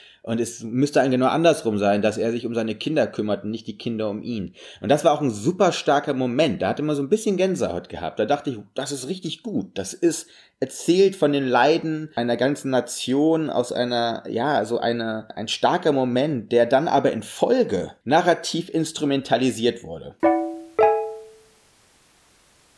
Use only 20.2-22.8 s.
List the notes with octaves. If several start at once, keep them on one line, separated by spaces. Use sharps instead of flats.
E4 D5 F#5
A4 E5 G#5